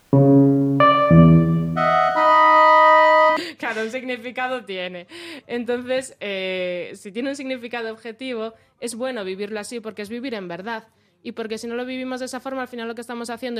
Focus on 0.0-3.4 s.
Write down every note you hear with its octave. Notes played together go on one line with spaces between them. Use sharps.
C#3
D5
E2
D#5 E5 F#5
D#4 D#5 B5